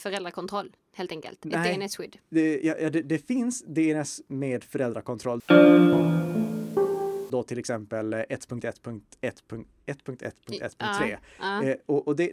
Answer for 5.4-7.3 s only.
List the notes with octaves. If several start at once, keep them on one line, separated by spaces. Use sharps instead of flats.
F3 D4
E3
A3
G4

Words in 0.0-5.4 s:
föräldrakontroll helt enkelt. Nej. Ett DNS-skydd. Det, ja, det, det finns DNS med föräldrakontroll